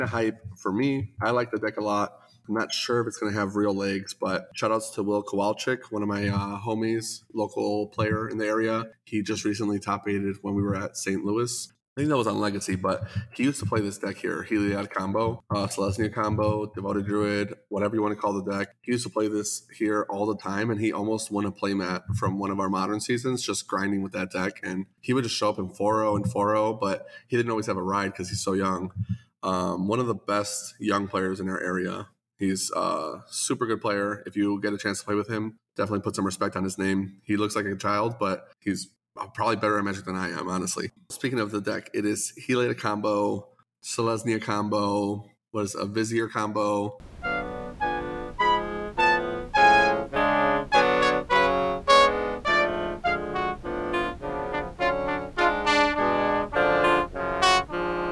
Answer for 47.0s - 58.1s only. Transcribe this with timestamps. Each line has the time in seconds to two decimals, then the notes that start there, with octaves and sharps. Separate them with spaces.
47.23 D3 F#3 B3 D4 F5
47.80 D3 F3 B3 D4 G#5
48.39 G#2 F3 G#3 B5
48.97 A2 F3 B3 A5
49.55 A2 F3 G#3 C#4 G#5
50.13 C#3 G#3 D4
50.72 D3 F#3 B3 D4 G#5
51.00 C#5
51.30 C#3 F#3 C#4 B4
51.88 G#2 G#3 B3 D4 C#5
52.46 G#2 F3 A3 D4 D5
53.04 D3 F3 G#3 F5
53.34 F#4
53.63 A2 F3 B3 D4
53.92 F4
54.21 F#2 C#3 F3 B3 D4
54.50 D4
54.79 D3 F#3 C#4 F4
55.08 D4
55.37 G#2 G#3 D4 F4
55.66 D4
55.95 B2 G#3 D4
56.53 F#2 D3 F3 G#3 D4
56.82 F4
57.12 F#2 C#3 F3
57.41 F#4
57.70 G#2 F3 G#3 D4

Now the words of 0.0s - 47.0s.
of hype for me. I like the deck a lot. I'm not sure if it's going to have real legs, but shout outs to Will Kowalczyk, one of my uh, homies, local player in the area. He just recently top aided when we were at St. Louis I think that was on Legacy, but he used to play this deck here, Heliod combo, uh, Selesnya combo, Devoted Druid, whatever you want to call the deck. He used to play this here all the time, and he almost won a playmat from one of our modern seasons, just grinding with that deck. And he would just show up in 4 and 4 but he didn't always have a ride because he's so young. Um, one of the best young players in our area. He's a super good player. If you get a chance to play with him, definitely put some respect on his name. He looks like a child, but he's probably better at Magic than I am, honestly. Speaking of the deck, it is Heliod combo, Selesnya combo, was a Vizier combo.